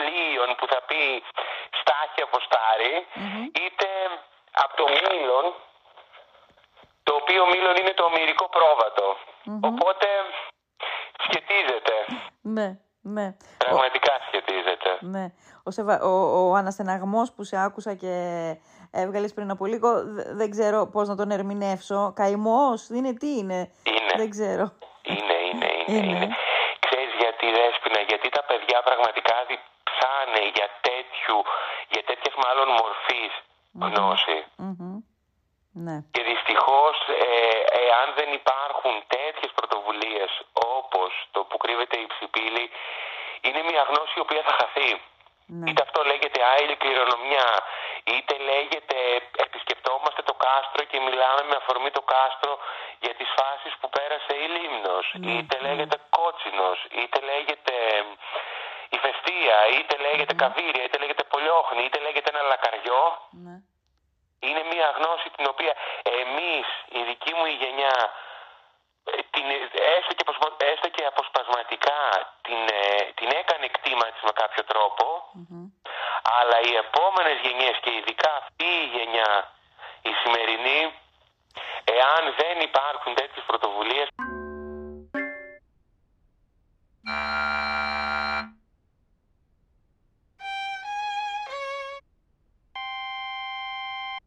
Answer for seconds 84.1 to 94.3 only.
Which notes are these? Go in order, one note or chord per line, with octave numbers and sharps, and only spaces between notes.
D2 B3 C#4 C6 G6
C#4 F#4 G4 D5 A6 C7
D2 G5 F6
G5
G#5
C#5
G5 C6